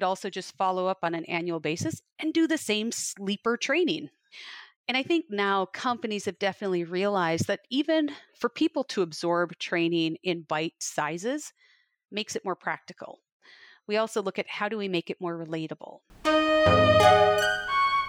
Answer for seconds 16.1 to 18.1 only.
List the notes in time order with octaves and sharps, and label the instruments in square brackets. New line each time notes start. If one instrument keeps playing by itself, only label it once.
[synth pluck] D#4 [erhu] D#5
[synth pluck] F2 G#2
G#4 F#5
F#6 G6
[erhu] C#6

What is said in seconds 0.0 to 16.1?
also just follow up on an annual basis and do the same sleeper training. And I think now companies have definitely realized that even for people to absorb training in bite sizes makes it more practical. We also look at how do we make it more relatable.